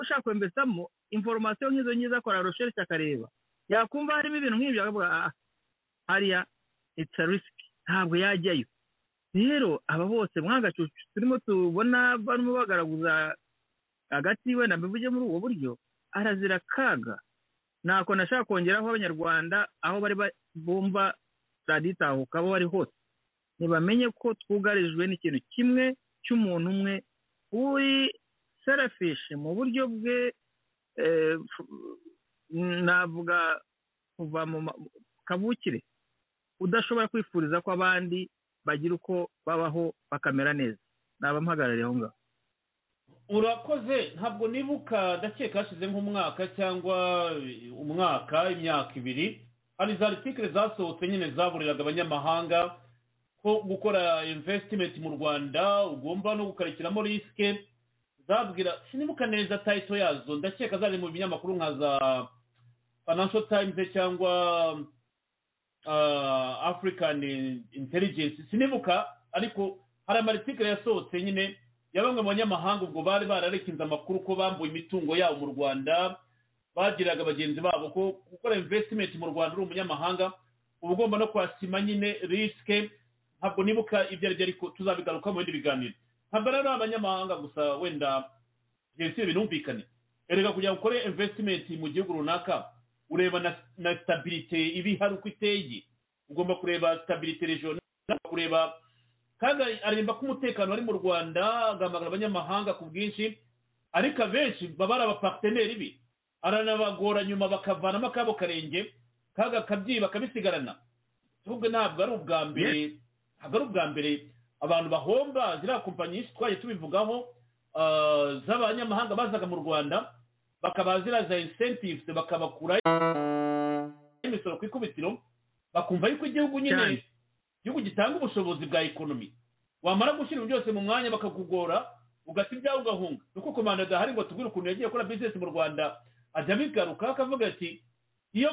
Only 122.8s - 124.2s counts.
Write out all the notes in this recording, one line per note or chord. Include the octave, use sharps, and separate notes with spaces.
E3
E3
D3